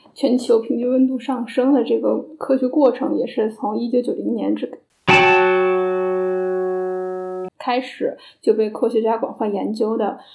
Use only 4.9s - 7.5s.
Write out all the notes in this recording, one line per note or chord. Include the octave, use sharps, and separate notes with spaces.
F#3 F#4 G5 A5